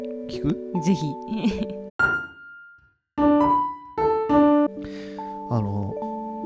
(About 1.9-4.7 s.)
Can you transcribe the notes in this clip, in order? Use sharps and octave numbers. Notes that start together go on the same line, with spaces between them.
F6
D4
B5
A4
D4